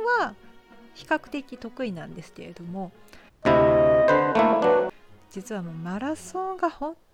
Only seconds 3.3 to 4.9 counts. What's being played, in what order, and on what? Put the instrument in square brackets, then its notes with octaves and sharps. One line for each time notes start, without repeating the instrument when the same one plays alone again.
[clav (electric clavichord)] D2 C3 E4 [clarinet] D#5
[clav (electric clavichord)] D3 B4 C5
A3 A#3 E4
[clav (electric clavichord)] F#3 D4 [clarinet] B4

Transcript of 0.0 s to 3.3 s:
は比較的得意なんですけれども